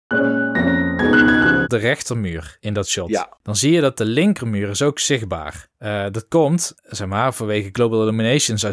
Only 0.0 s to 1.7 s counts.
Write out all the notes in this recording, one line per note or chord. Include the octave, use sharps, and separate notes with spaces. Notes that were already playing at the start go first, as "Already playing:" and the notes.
A#2 G#3 C#4 F#6
F2 F3 A#3 C#4 A#6
C#2 B2 G#3 D#4 G#6
F#6
G#6
C#3 F3 F#6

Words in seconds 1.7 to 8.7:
de rechtermuur in dat shot. Ja. Dan zie je dat de linkermuur is ook zichtbaar. Eh, dat komt, zeg maar, vanwege Global Illumination zou